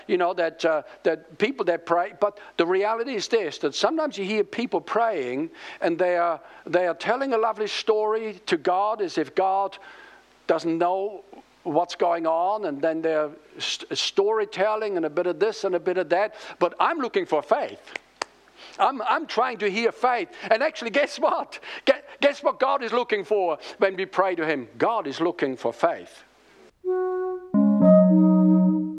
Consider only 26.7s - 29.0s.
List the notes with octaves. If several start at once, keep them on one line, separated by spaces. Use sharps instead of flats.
F#4
G#3 C#4
F#3 D#5
D#4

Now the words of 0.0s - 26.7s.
you know, that, uh, that people that pray. But the reality is this: that sometimes you hear people praying and they are they are telling a lovely story to God as if God doesn't know what's going on, and then they're st- storytelling and a bit of this and a bit of that. But I'm looking for faith. I'm, I'm trying to hear faith. And actually, guess what? Guess what God is looking for when we pray to Him? God is looking for faith.